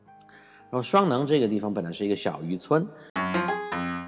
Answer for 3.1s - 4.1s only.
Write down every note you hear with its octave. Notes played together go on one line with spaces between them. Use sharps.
F#2
F3
G#4
F2